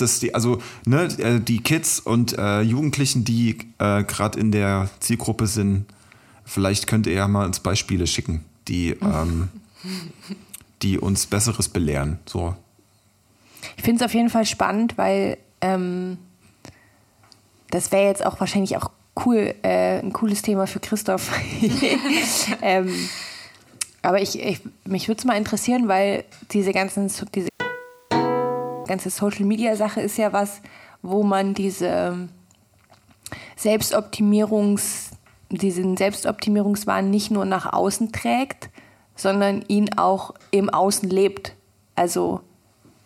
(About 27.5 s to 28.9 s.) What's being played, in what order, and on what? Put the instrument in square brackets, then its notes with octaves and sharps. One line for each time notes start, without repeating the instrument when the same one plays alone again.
[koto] B4
[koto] C#3 A#3 [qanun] B3 E4